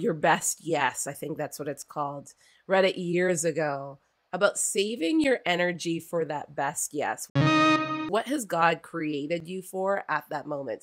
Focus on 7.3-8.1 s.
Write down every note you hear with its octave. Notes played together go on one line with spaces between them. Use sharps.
C#3
D#3
D#4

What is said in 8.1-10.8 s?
What has God created you for at that moment?